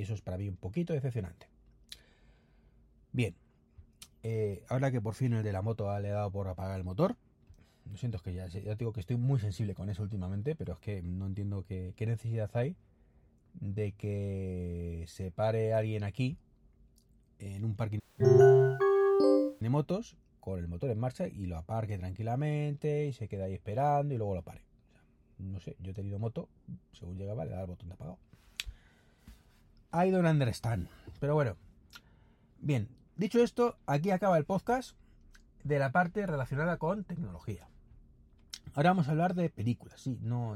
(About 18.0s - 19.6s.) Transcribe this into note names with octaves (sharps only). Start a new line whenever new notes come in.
A2 C3 F#4
G4 F5 F#6
G4 C#6 G#6
D4 C5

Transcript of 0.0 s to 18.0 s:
eso es para mí un poquito decepcionante. Bien, eh, ahora que por fin el de la moto le he dado por apagar el motor, lo siento, es que ya, digo que estoy muy sensible con eso últimamente, pero es que no entiendo qué necesidad hay de que se pare alguien aquí en un parking